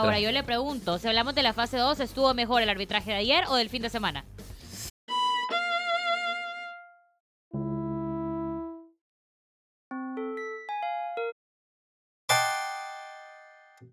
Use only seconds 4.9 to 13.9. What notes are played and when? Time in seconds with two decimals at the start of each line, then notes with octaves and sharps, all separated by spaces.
5.09 B5
5.52 F5
7.54 C#2 E4
9.91 C4
10.17 A4
10.37 B6
10.69 G#5
10.83 F5
11.17 A#4
12.29 D#5 F#5 G5 A5 C6 D6